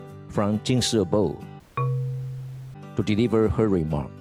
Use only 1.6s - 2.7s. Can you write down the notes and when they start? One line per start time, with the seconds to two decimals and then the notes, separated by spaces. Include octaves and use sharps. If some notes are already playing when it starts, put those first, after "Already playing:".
1.77 C3